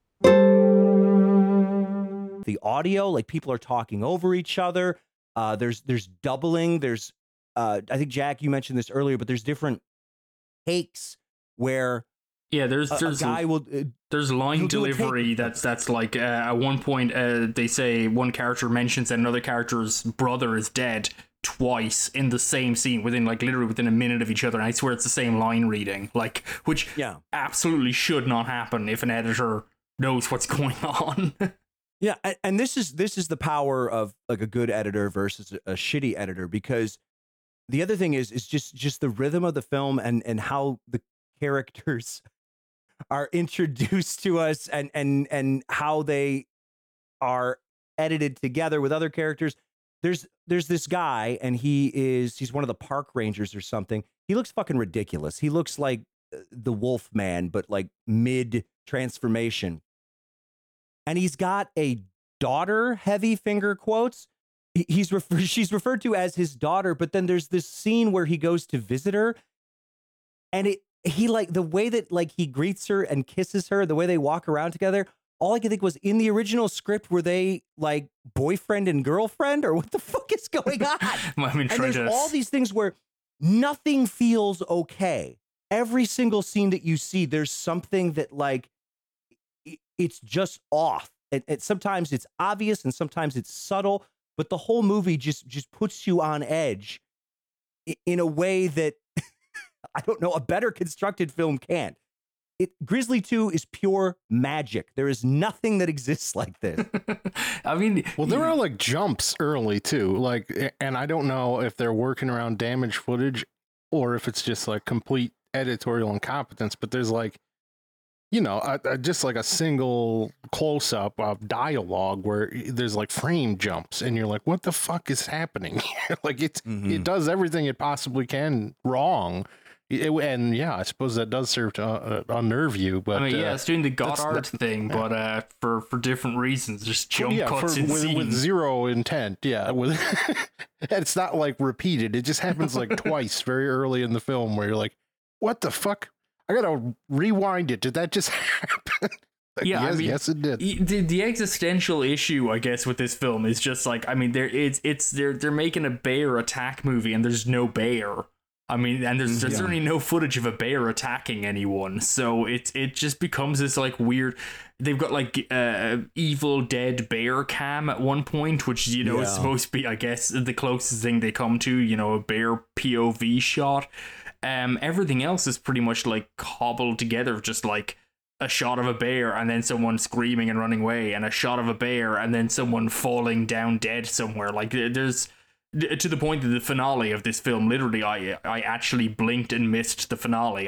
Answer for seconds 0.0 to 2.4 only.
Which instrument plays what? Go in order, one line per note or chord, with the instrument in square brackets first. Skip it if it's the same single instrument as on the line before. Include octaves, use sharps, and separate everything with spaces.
[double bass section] G3 [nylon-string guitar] A4 C5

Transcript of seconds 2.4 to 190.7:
the audio. Like people are talking over each other. Uh, there's there's doubling. There's uh, I think Jack you mentioned this earlier, but there's different takes where Yeah, there's a, a there's guy will uh, there's line He'll do a take. delivery that's that's like uh, at one point uh, they say one character mentions that another character's brother is dead twice in the same scene within like literally within a minute of each other and I swear it's the same line reading like which yeah absolutely should not happen if an editor knows what's going on Yeah, and, this is this is the power of like a good editor versus a shitty editor because the other thing is is just just the rhythm of the film and and how the characters are introduced to us and and and how they are edited together with other characters. There's there's this guy and he is he's one of the park rangers or something. He looks fucking ridiculous. He looks like uh, the Wolf Man, but like mid transformation and he's got a daughter heavy finger quotes he's refer- she's referred to as his daughter but then there's this scene where he goes to visit her and it he like the way that like he greets her and kisses her the way they walk around together all i could think was in the original script were they like boyfriend and girlfriend or what the fuck is going on I mean and there's all these things where nothing feels okay. Every single scene that you see, there's something that like it's just off. And, and sometimes it's obvious, and sometimes it's subtle. But the whole movie just just puts you on edge in a way that I don't know a better constructed film can't. It Grizzly Two is pure magic. There is nothing that exists like this. I mean Well, there are like jumps early too. Like, and I don't know if they're working around damaged footage or if it's just like complete editorial incompetence. But there's like, you know, a, a- just like a single close up of dialogue where there's like frame jumps, and you're like, what the fuck is happening? like, it's Mhm. it does everything it possibly can wrong. It- and yeah, I suppose that does serve to uh, unnerve you. But I mean, yeah, uh, it's doing the Godard that- thing, but uh, for for different reasons, just jump yeah, cuts for, in with, with zero intent. Yeah, with it's not like repeated. It just happens like twice very early in the film where you're like, "What the fuck? I gotta rewind it. Did that just happen?" Like, Yeah, I yes, mean, yes, it did. The, the existential issue i guess with this film is just like i mean there it's it's they're they're making a bear attack movie and there's no bear i mean and there's, there's Yeah. certainly no footage of a bear attacking anyone so it it just becomes this like weird they've got like uh evil dead bear cam at one point which you know is supposed to be i guess the closest thing they come to you know a bear pov shot. Um everything else is pretty much like cobbled together just like a shot of a bear and then someone screaming and running away and a shot of a bear and then someone falling down dead somewhere. Like there's to the point that the finale of this film literally i i actually blinked and missed the finale.